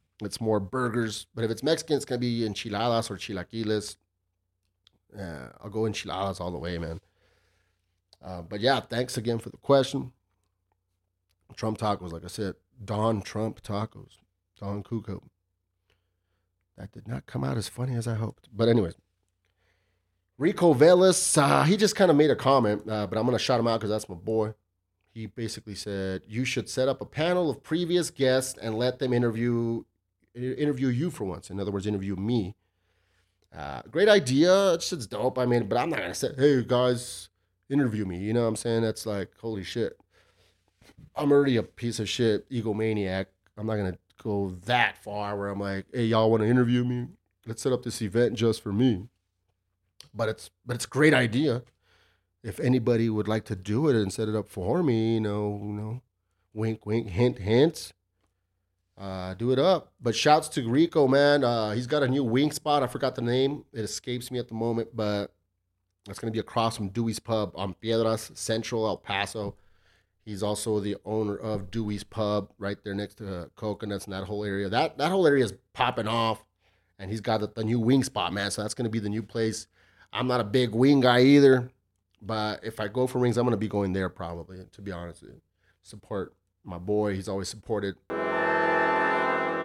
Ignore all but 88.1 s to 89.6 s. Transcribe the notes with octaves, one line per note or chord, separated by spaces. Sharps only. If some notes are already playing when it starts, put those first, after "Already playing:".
Already playing: F#2 E3 G#3 C4
A5